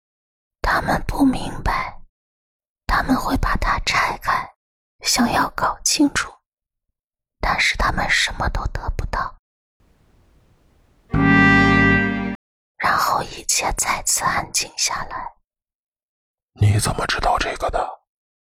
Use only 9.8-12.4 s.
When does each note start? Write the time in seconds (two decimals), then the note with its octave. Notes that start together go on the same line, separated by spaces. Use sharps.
11.13 G#1 G3 A#3 C#4 G4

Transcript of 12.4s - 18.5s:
然后一切再次安静下来。你怎么知道这个的？